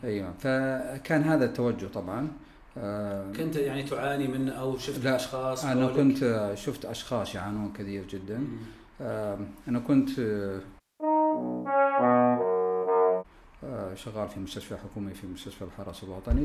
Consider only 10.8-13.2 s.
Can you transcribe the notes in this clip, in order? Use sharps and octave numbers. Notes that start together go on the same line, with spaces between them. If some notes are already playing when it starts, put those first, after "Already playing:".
D#4
B1
C#4
B2
F#2
F#2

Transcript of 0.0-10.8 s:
أيوه. فكان هذا التوجه طبعا. آه، كنت يعني تعاني منه أو شفت لا، أشخاص أنا حولك؟ كنت آه، شفت أشخاص يعانون كثير جدا. مم. آه، أنا كنت